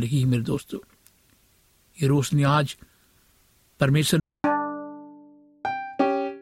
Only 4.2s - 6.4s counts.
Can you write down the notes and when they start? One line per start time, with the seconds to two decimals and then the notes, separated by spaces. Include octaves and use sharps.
4.44 D4
5.65 G5
5.99 C#4 G4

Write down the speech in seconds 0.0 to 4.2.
लिखी है मेरे दोस्तों। ये रोशनी आज परमेश्वर